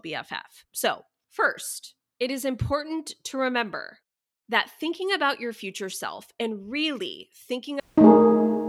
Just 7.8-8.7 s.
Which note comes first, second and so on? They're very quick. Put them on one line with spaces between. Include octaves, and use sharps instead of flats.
D#4 A3 G#4 A#4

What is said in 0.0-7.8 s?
BFF. So, first, it is important to remember that thinking about your future self and really thinking